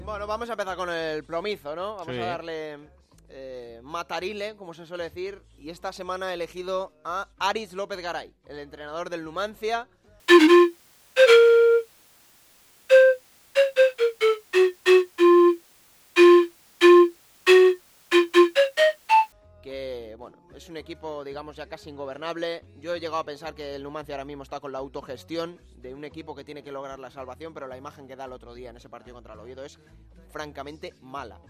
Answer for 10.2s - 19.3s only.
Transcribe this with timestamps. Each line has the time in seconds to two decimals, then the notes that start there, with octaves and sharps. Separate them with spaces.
10.28 F4
10.39 D#4
10.48 F4
11.17 C5
11.27 A#4
12.90 C5
13.55 C#5
13.76 C5
13.98 A#4
14.21 A4
14.53 F#4
14.86 F#4
15.18 F4
16.16 F4
16.81 F4
17.47 F#4
18.11 F4
18.34 F4
18.56 C#5
18.77 D#5
19.09 A5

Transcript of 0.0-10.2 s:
Bueno, vamos a empezar con el plomizo, ¿no? Vamos Sí. a darle eh, matarile, como se suele decir. Y esta semana he elegido a Aris López Garay, el entrenador del Numancia,